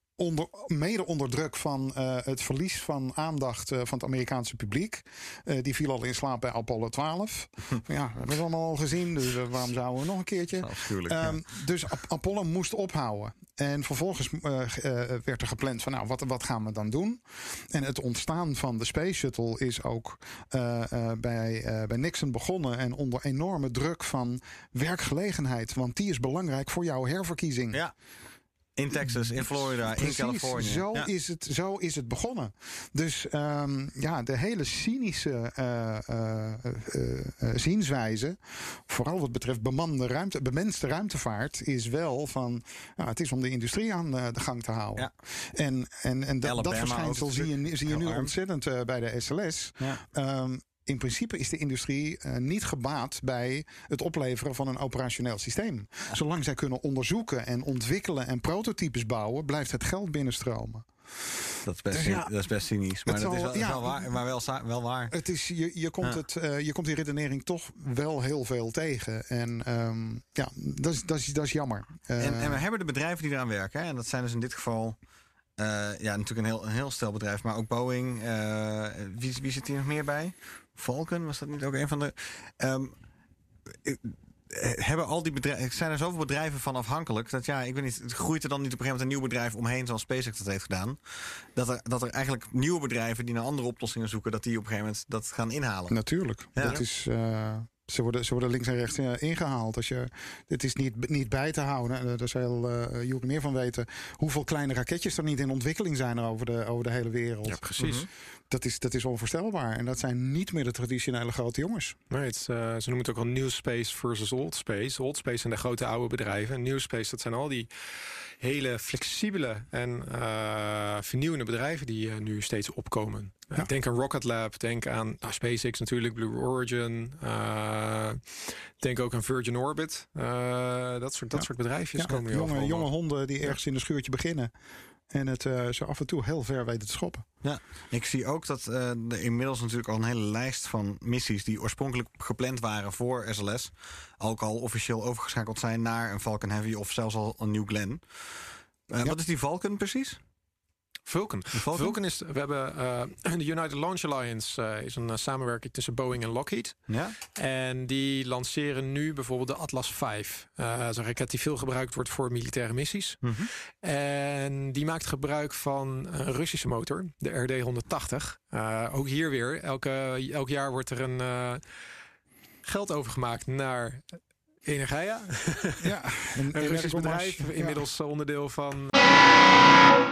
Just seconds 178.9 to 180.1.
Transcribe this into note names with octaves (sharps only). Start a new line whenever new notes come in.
B3 C#4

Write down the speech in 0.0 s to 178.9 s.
onder, mede onder druk van eh, het verlies van aandacht eh, van het Amerikaanse publiek. Eh, die viel al in slaap bij Apollo 12. ja, dat hebben we allemaal al gezien. Dus waarom zouden we nog een keertje? Ja. Ehm, dus Ap- Apollo moest ophouden. En vervolgens werd er gepland van nou, wat, wat gaan we dan doen? En het ontstaan van de Space Shuttle is ook eh, eh, bij, eh, bij Nixon begonnen. En onder enorme druk van werkgelegenheid. Want die is belangrijk voor jouw herverkiezing. ja. In Texas, in Florida, Precies, in Californië. Zo, Ja. is het, zo is het begonnen. Dus ehm, ja, de hele cynische eh, eh, eh, zienswijze, vooral wat betreft bemande ruimte, bemenste ruimtevaart, is wel van het is om de industrie aan de gang te houden. Ja. En, en, en dat, verschijnsel zie je, zie je nu ontzettend bij de SLS. Ja. Ehm, in principe is de industrie eh, niet gebaat bij het opleveren van een operationeel systeem. Zolang zij kunnen onderzoeken en ontwikkelen en prototypes bouwen, blijft het geld binnenstromen. Dat, is best, Dus ja, dat is best cynisch. Maar dat is wel, is ja. wel waar, maar wel, wel waar. Het is, je, je, komt het, eh, je komt die redenering toch wel heel veel tegen. En ehm, ja, dat is, dat, is, dat is jammer. Eh, En, en we hebben de bedrijven die eraan werken. Hè? En dat zijn dus in dit geval eh, ja, natuurlijk een heel, een heel stel bedrijf. Maar ook Boeing. eh, wie, wie zit hier nog meer bij? Falcon, was dat niet ook een van de... Ehm, eh, hebben al die bedrijven, zijn er zoveel bedrijven van afhankelijk dat ja, ik weet niet, groeit er dan niet op een gegeven moment een nieuw bedrijf omheen zoals SpaceX dat heeft gedaan. Dat er, dat er eigenlijk nieuwe bedrijven die naar andere oplossingen zoeken, dat die op een gegeven moment dat gaan inhalen. Natuurlijk. Ja. Dat is, eh, Ze worden, ze worden links en rechts eh, ingehaald. Als je, het is niet, niet bij te houden. Eh, Daar zal uh, Joek meer van weten. Hoeveel kleine raketjes er niet in ontwikkeling zijn over de, over de hele wereld. Ja, precies. Mhm. dat, is, dat is onvoorstelbaar. En dat zijn niet meer de traditionele grote jongens. Nee, het, uh, ze noemen het ook al New Space versus Old Space. Old Space zijn de grote oude bedrijven. En New Space, dat zijn al die hele flexibele en uh, vernieuwende bedrijven die uh, nu steeds opkomen. Ja. Denk aan Rocket Lab, denk aan nou, SpaceX natuurlijk, Blue Origin. Uh, denk ook aan Virgin Orbit. dat soort, dat Ja. soort bedrijfjes Ja, komen hier jonge, jonge honden die ergens in een schuurtje beginnen. En het uh, zo af en toe heel ver weten te schoppen. Ja, ik zie ook dat uh, er inmiddels natuurlijk al een hele lijst van missies die oorspronkelijk gepland waren voor SLS, ook al officieel overgeschakeld zijn naar een Falcon Heavy of zelfs al een New Glenn. Uh, ja. Wat is die Falcon precies? Vulcan. Vulcan? Vulcan is, we hebben uh, de United Launch Alliance uh, is een uh, samenwerking tussen Boeing en Lockheed. Ja? En die lanceren nu bijvoorbeeld de Atlas V. Dat is een raket die veel gebruikt wordt voor militaire missies. Mm -hmm. En die maakt gebruik van een Russische motor, de RD-180. Uh, ook hier weer, elke, elk jaar wordt er een geld overgemaakt naar Energia. Ja, een, een Russisch bedrijf, ja. inmiddels onderdeel van...